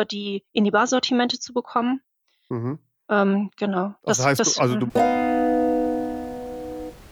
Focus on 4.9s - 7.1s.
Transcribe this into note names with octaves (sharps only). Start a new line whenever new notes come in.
B3 D#4 F5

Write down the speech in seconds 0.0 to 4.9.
die, in die Barsortimente zu bekommen. Mhm. Ähm, genau. Das, das heißt, das, also du mhm.